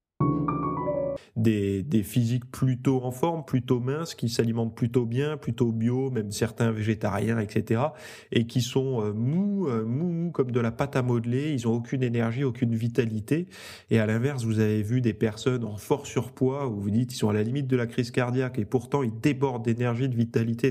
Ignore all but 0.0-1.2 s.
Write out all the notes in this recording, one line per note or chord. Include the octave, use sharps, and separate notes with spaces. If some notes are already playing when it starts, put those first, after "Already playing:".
D2 C#3 E3 C#6
D6
C#6
B5
D5
C#5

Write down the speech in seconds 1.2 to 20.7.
des, des physiques plutôt en forme, plutôt minces, qui s'alimentent plutôt bien, plutôt bio, même certains végétariens, etc. Et qui sont euh, mous, euh, mous, comme de la pâte à modeler. Ils ont aucune énergie, aucune vitalité. Et à l'inverse, vous avez vu des personnes en fort surpoids où vous dites ils sont à la limite de la crise cardiaque et pourtant ils débordent d'énergie, de vitalité,